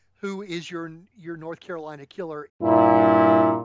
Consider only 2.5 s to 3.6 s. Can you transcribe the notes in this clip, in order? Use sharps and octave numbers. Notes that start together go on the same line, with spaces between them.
G2 A#2 E4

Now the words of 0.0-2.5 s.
who is your your North Carolina killer.